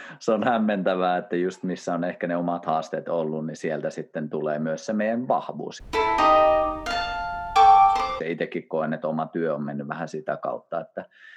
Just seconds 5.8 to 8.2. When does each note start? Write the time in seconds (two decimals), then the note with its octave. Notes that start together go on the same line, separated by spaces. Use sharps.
5.93 E4 A4 C6
6.18 D#4 G4 D#5
6.86 F5 A5
7.56 A4 G5 C#6 D6
7.95 C5 D6